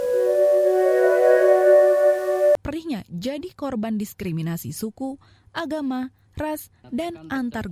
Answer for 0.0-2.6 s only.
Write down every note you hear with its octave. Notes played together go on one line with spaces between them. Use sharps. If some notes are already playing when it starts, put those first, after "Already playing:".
Already playing: B4 C#5
F#4
D5
F#4
F#4 C#5
C#5 D#5
B4
D5 E5
F#4
C#5 D#5
F#4 D5
F#4
F#4
F#4 D5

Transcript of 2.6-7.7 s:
perihnya jadi korban diskriminasi suku, agama, ras, dan antar